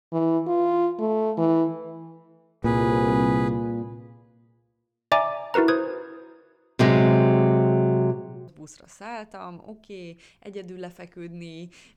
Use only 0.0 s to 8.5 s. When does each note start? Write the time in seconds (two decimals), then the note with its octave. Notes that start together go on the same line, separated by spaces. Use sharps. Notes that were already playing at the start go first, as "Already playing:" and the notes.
0.13 E3
0.47 F4
0.99 A3
1.38 E3
2.64 C2 A#2 G#4 B4
5.12 D5 E5 G#5 A#5 D6
5.54 E4 F#4 A#4 B4 A#5
5.68 B4 C5 D#6 G#6
6.79 C3 F#3 G#3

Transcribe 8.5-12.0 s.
buszra szálltam, oké, okay, egyedül lefeküdni,